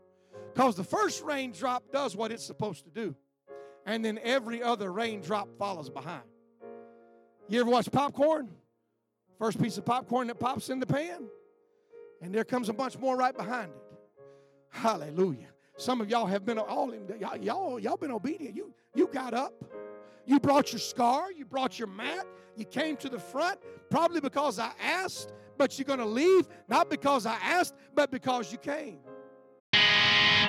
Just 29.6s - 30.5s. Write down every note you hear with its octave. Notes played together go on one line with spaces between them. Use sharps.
G#3 B3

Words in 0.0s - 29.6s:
Because the first raindrop does what it's supposed to do, and then every other raindrop follows behind. You ever watch popcorn? First piece of popcorn that pops in the pan, and there comes a bunch more right behind it. Hallelujah. Some of y'all have been all y'all y'all been obedient. You you got up. You brought your scar, you brought your mat, you came to the front, probably because I asked, but you're going to leave not because I asked, but because you came.